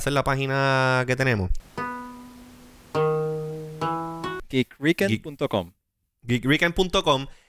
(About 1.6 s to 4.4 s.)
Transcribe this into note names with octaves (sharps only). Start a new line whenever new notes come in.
B3
D#3
E3
F#4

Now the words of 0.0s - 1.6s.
Esa es la página que tenemos.